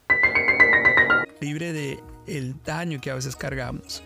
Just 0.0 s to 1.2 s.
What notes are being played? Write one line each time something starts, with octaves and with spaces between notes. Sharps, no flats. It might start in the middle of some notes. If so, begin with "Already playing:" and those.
B6
C7
C#7
C7
B6
A#6
B6
A#6
F6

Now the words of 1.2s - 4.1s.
libre de el daño que a veces cargamos.